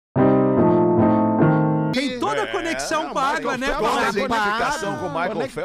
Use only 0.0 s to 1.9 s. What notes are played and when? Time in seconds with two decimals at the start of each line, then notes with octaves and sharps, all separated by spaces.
0.16 C3 G3 C4 D#4
0.56 A#2 F3 A3 D#4
0.98 A2 A3 C4 D#4
1.39 D#3 A3 C4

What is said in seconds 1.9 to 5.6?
Tem toda a É, conexão não, com a Michael água, né? Phelps, com a a água. identificação com o Michael Conectado.